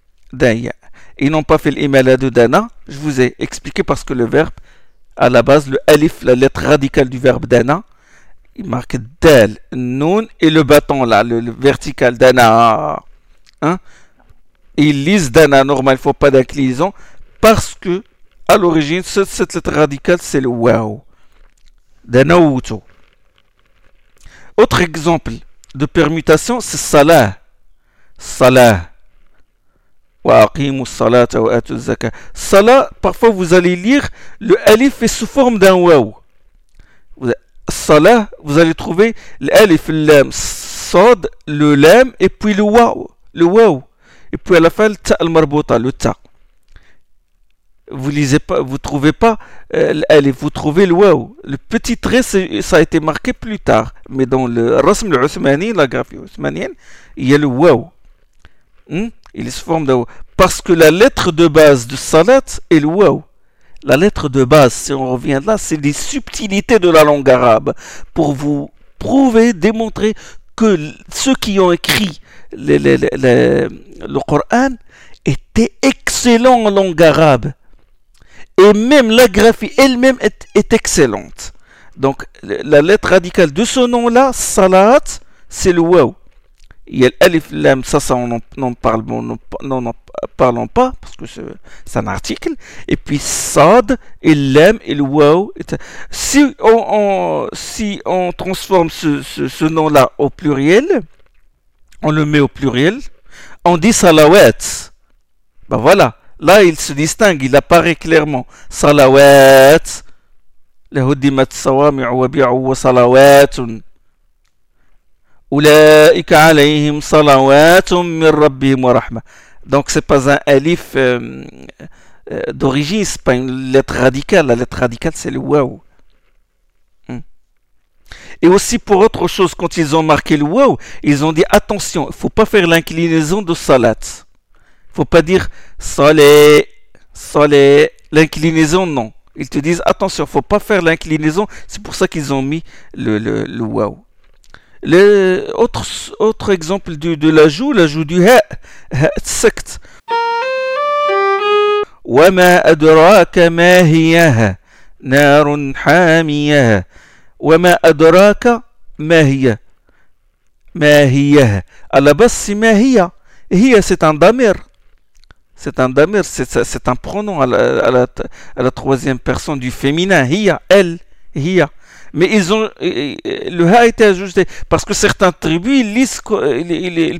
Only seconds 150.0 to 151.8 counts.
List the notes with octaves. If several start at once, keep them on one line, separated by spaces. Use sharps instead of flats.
A#4
C5
D5
G4
G#4